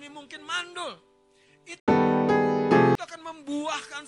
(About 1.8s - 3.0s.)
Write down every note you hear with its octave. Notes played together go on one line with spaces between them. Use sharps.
D#3 G3 B3 A4
G#4
C3 F3 A3 G#4